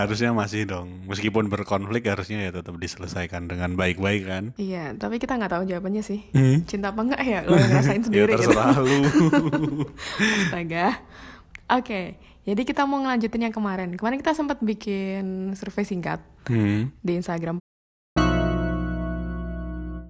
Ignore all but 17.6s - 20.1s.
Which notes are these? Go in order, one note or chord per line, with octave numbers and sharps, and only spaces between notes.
B1 F3 D#4 E5 C#6 F#6